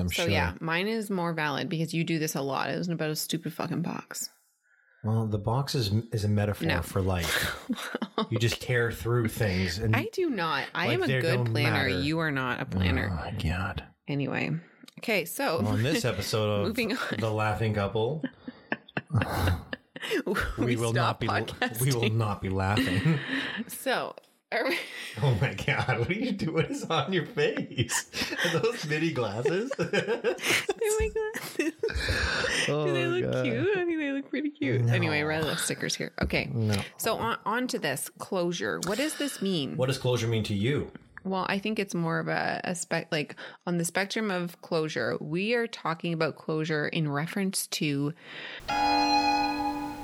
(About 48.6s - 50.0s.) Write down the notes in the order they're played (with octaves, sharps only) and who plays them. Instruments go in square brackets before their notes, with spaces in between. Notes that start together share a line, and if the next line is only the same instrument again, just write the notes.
[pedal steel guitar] B3 D4 F5 [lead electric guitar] G#5